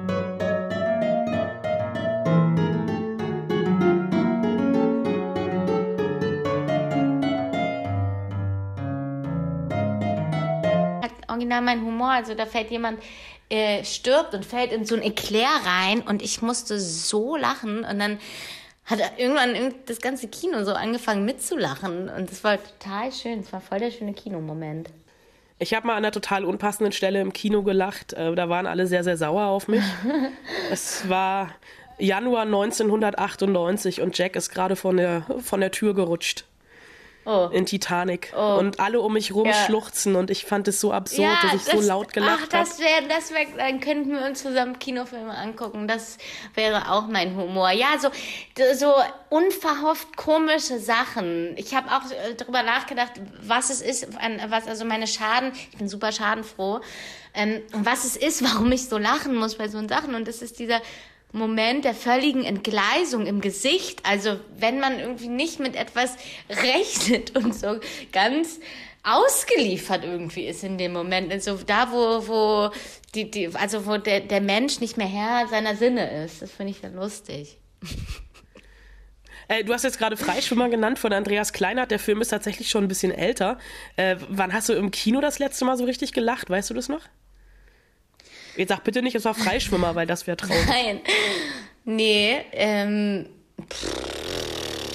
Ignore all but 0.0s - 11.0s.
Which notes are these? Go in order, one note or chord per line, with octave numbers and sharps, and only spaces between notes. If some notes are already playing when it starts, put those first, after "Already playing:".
Already playing: G2 F#3
B4 C#5
F#3 C#5 D#5
D5 E5
A#3
D#5 F5
D#5
A#2 D5 E5
D#5 F5
A#2
D5 E5
E3 A#4 C5
G#4 A#4
A3
G4 A4
D#3 F#4 G#4
F#4 G#4
F#3
F4 G4
A#3 E4 F#4
G#4 A#4
C#4
G4 A4
F#3 F#4 G#4
F#4 G#4
F#3
G4 A4
D3 G#4 A#4
A4 B4
D3 B4 C#5
D#5 F5
C#4 D#5 F5
E5 F#5
B2
D#5 F5
G2
G2
C#3
E2
G#2 D#5 F5
D#5 F5
D#3
E5 F#5
F3 D#5 F5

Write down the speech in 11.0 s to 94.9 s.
halt original mein Humor. Also da fällt jemand, äh, stirbt und fällt in so ein Eklat rein und ich musste so lachen und dann hat irgendwann irgend- das ganze Kino so angefangen mitzulachen und das war total schön. Es war voll der schöne Kinomoment. Ich habe mal an einer total unpassenden Stelle im Kino gelacht. Äh, da waren alle sehr, sehr sauer auf mich. es war Januar 1998 und Jack ist gerade von der, von der Tür gerutscht. Oh. In Titanic. Und alle um mich rum Ja. schluchzen und ich fand es so absurd, dass ich so laut Ach, gelacht habe. das wäre, das wäre, dann könnten wir uns zusammen Kinofilme angucken. Das wäre auch mein Humor. Ja, so, so unverhofft komische Sachen. Ich habe auch äh, darüber nachgedacht, was es ist, was also meine Schaden. Ich bin super schadenfroh. Ähm, was es ist, warum ich so lachen muss bei so Sachen. Und das ist dieser Moment der völligen Entgleisung im Gesicht. Also wenn man irgendwie nicht mit etwas rechnet und so ganz ausgeliefert irgendwie ist in dem Moment. Also da, wo, wo die, die, also wo der, der Mensch nicht mehr Herr seiner Sinne ist. Das finde ich ja lustig. Äh, du hast jetzt gerade Freischwimmer genannt von Andreas Kleinert. Der Film ist tatsächlich schon ein bisschen älter. Äh, wann hast du im Kino das letzte Mal so richtig gelacht? Weißt du das noch? Jetzt sag bitte nicht, es war Freischwimmer, weil das wäre traurig. Nein. Nee, ähm.